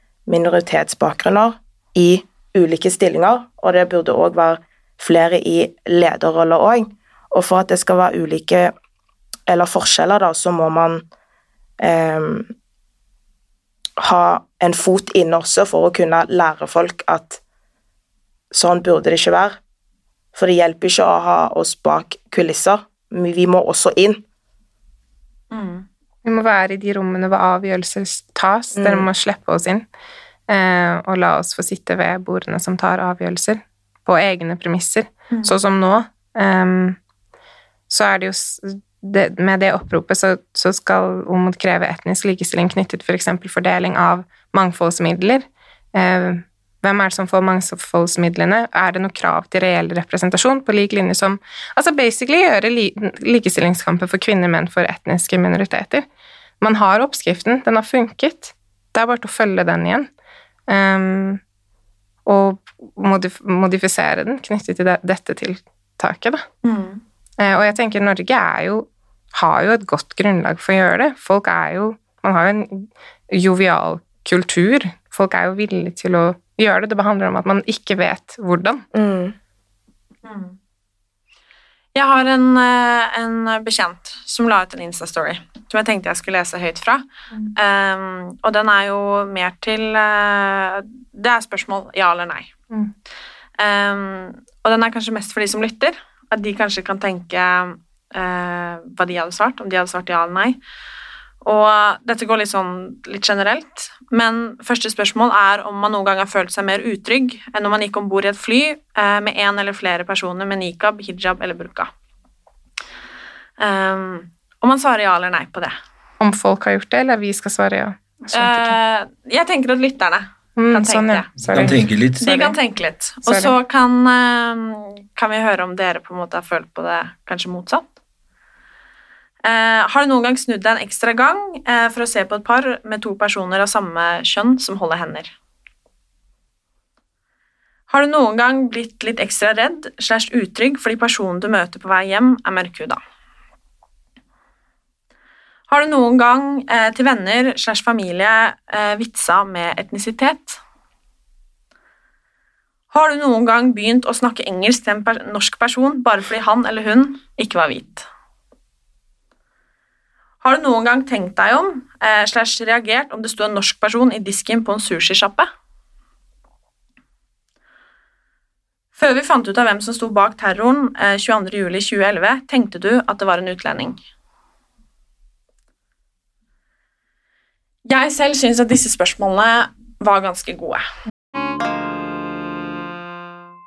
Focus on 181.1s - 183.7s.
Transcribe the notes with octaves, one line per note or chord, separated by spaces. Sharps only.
D2 C#4 C6
F3 G#3 A#3 C7 E7